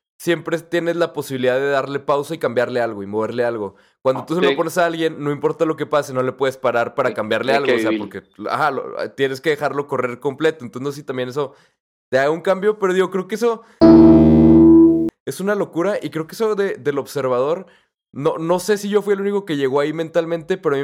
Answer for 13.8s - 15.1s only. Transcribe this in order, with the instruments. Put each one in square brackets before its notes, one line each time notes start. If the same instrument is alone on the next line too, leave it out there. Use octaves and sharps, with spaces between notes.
[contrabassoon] D#2 [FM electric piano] E4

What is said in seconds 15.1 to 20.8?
es una locura y creo que eso de- del observador. No, no sé si yo fui el único que llegó ahí mentalmente, pero a mí